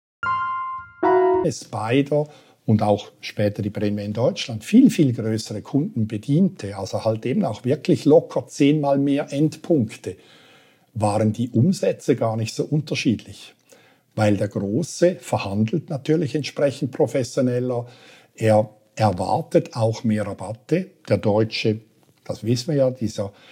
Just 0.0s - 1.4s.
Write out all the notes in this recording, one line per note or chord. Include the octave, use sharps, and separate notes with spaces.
C6 F6
E4 F#4 F5 A#5 B5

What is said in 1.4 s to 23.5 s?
es beider und auch später die Prämie in Deutschland viel, viel größere Kunden bediente, also halt eben auch wirklich locker zehnmal mehr Endpunkte, waren die Umsätze gar nicht so unterschiedlich. Weil der Große verhandelt natürlich entsprechend professioneller, er erwartet auch mehr Rabatte, der Deutsche das wissen wir ja, dieser,